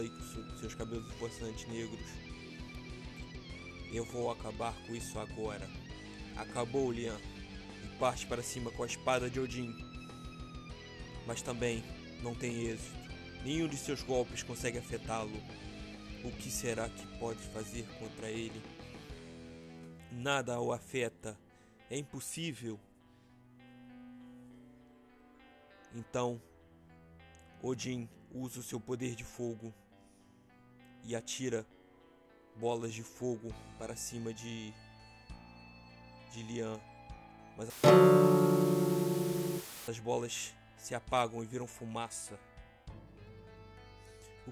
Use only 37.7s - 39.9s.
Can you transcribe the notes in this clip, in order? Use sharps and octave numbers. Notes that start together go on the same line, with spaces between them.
D3 F3 F#3